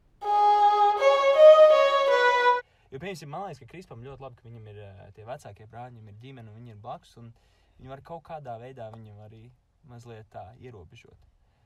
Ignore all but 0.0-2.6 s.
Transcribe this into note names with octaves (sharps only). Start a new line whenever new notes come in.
G#4
C#5
D#5
C#5
B4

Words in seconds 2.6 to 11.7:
Jo, piemēram, man liekas, ka Krispam ļoti labi, ka viņam ir uh, tie vecākie brāļi, viņam ir ģimene, viņi ir blakus, un viņi var kaut kādā veidā viņam arī mazliet tā ierobežot,